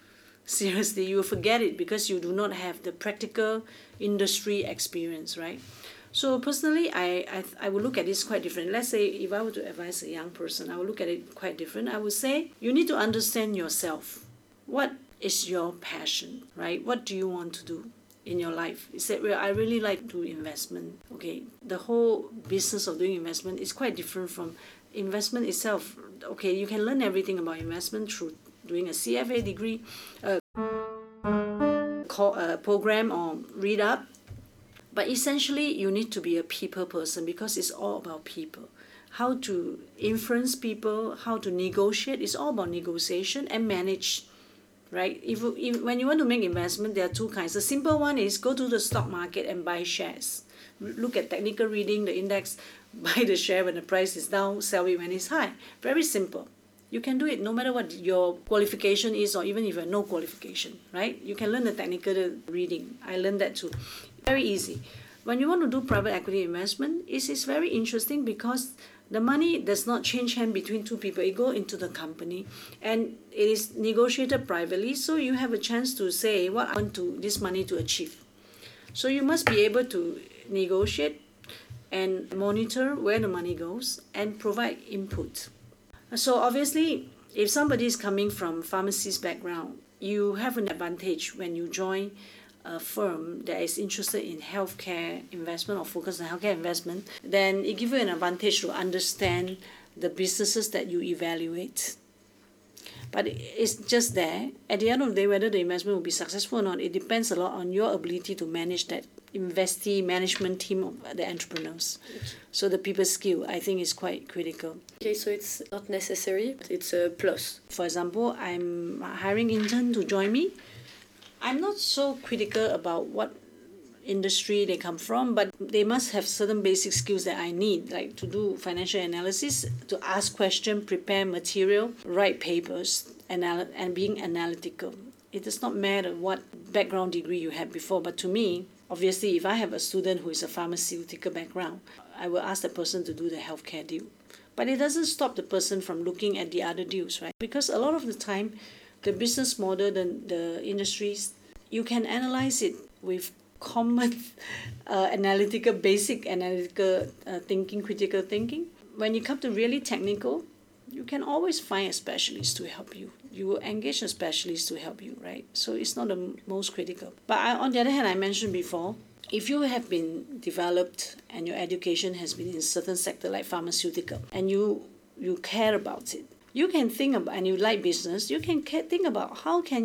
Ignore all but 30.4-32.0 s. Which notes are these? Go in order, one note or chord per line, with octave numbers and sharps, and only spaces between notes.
A3
G#3
D4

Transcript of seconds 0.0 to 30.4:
Seriously, you forget it because you do not have the practical industry experience, right? So personally, I, I, I would look at this quite different. Let's say if I were to advise a young person, I would look at it quite different. I would say you need to understand yourself. What is your passion, right? What do you want to do? in your life. You said, well, I really like to do investment. Okay, the whole business of doing investment is quite different from investment itself. Okay, you can learn everything about investment through doing a CFA degree, a,